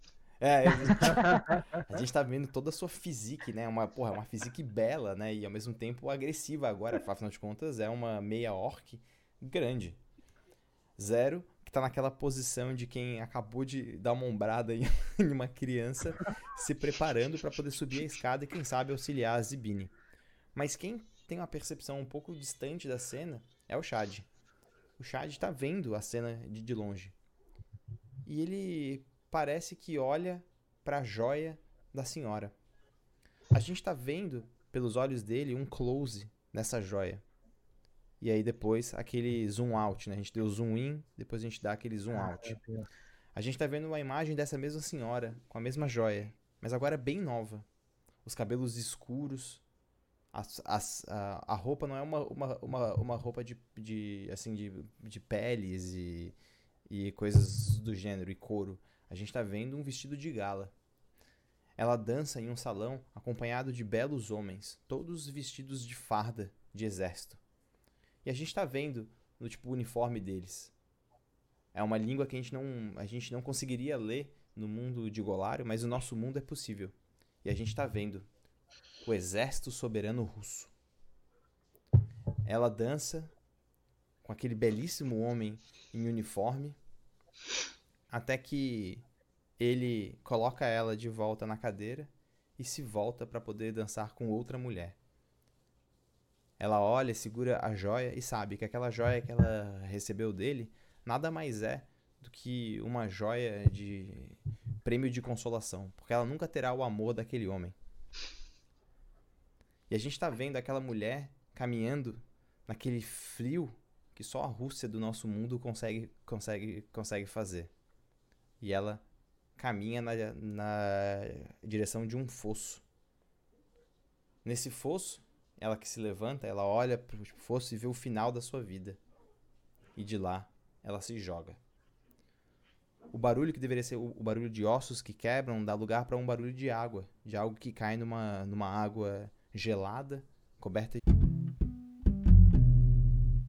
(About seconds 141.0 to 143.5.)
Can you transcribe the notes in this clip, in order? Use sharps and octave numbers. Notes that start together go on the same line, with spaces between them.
F1 A3
C3 E3
B3
G3
F#1 F3
D1 B2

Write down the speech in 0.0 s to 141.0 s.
É, a gente, a gente tá vendo toda a sua physique, né? Uma, porra, uma physique bela, né? E ao mesmo tempo agressiva agora, afinal de contas, é uma meia orc grande. Zero, que tá naquela posição de quem acabou de dar uma ombrada em, uma criança, se preparando para poder subir a escada e, quem sabe, auxiliar a Zibini. Mas quem tem uma percepção um pouco distante da cena é o Chad. O Chad tá vendo a cena de, de longe. E ele parece que olha para a joia da senhora. A gente está vendo pelos olhos dele um close nessa joia. E aí depois aquele zoom out, né? A gente deu zoom in, depois a gente dá aquele zoom out. A gente está vendo uma imagem dessa mesma senhora com a mesma joia, mas agora bem nova. Os cabelos escuros, as, as, a, a roupa não é uma, uma, uma, uma roupa de, de, assim, de, de peles e, e coisas do gênero, e couro. A gente está vendo um vestido de gala. Ela dança em um salão acompanhado de belos homens, todos vestidos de farda de exército. E a gente está vendo no tipo uniforme deles. É uma língua que a gente não, a gente não conseguiria ler no mundo de Golário, mas o nosso mundo é possível. E a gente está vendo o exército soberano russo. Ela dança com aquele belíssimo homem em uniforme, até que ele coloca ela de volta na cadeira e se volta para poder dançar com outra mulher. Ela olha, segura a joia e sabe que aquela joia que ela recebeu dele nada mais é do que uma joia de prêmio de consolação, porque ela nunca terá o amor daquele homem. E a gente está vendo aquela mulher caminhando naquele frio que só a Rússia do nosso mundo consegue, consegue, consegue fazer. E ela caminha na, na direção de um fosso. Nesse fosso, ela que se levanta, ela olha para o fosso e vê o final da sua vida. E de lá, ela se joga. O barulho que deveria ser o barulho de ossos que quebram dá lugar para um barulho de água, de algo que cai numa, numa água gelada, coberta